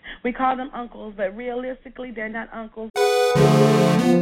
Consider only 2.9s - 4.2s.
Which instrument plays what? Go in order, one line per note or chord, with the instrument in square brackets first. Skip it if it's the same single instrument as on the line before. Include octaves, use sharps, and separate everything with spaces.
[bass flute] G#4 [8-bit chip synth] B4 F#5
[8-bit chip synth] D3 F3 A3
[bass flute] F3 [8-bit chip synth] B3